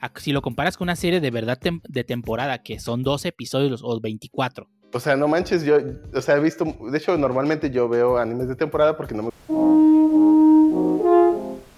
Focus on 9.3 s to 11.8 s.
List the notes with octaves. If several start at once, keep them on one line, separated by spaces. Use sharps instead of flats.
F#2 C#3 G#3 C4 D#4
C#3 G#3 C#4 D#4
C3 F3 A#3 C#4 D#4 F#4
F4 G#4
C3 F3 G#3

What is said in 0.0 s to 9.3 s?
Si lo comparas con una serie de verdad tem- de temporada, que son 12 episodios o 24. O sea, no manches, yo, o sea, he visto, de hecho, normalmente yo veo animes de temporada porque no me